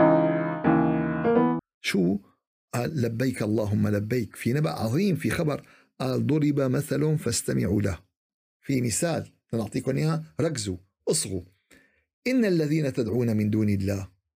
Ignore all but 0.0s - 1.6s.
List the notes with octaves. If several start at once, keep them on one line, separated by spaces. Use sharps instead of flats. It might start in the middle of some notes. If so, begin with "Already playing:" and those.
Already playing: C#2 C#3 E3 D#4
D#2 C#3 E3
A#3
E3 B3